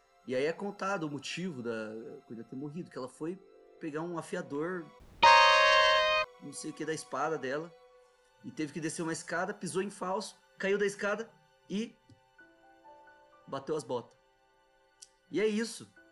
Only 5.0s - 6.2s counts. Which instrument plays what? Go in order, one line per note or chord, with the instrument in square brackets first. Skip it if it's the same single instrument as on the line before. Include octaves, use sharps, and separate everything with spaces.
[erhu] C5 [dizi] C#5 [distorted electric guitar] D#5 [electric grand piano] A#5